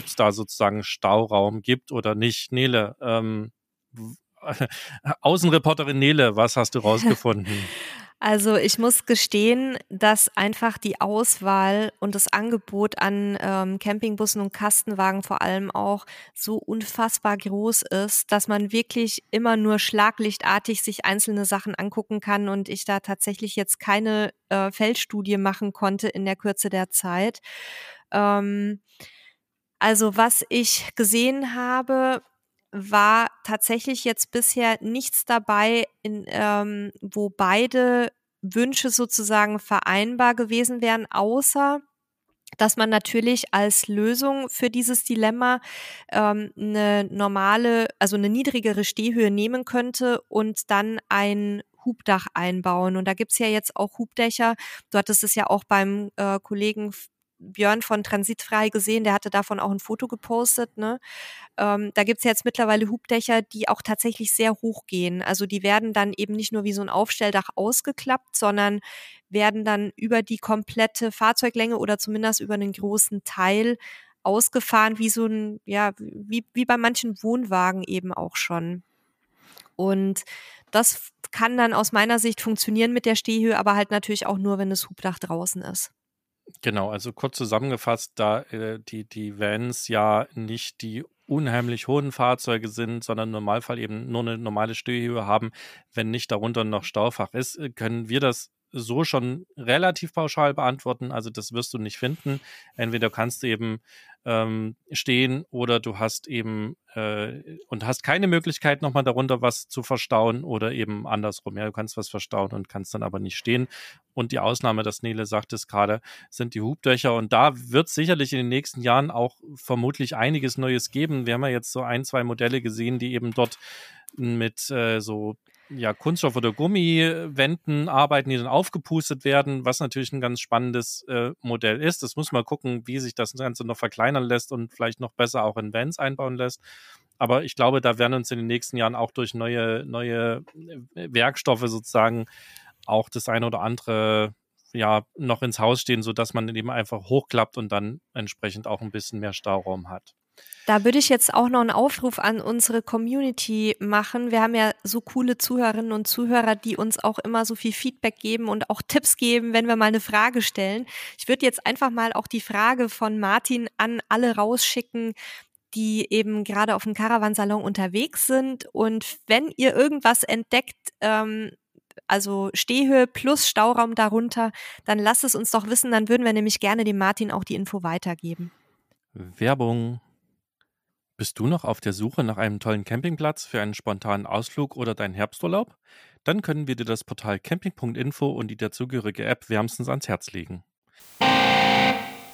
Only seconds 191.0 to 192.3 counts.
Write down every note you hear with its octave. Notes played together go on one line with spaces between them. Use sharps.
A#3 C4